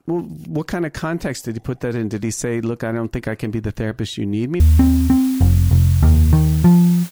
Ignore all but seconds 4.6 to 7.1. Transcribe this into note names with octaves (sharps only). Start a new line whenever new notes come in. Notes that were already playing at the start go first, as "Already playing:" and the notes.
Already playing: D#2
C4
C4
F1
F1
D#2
D#3
F3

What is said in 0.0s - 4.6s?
Well, what kind of context did he put that in? Did he say, "Look, I don't think I can be the therapist you need me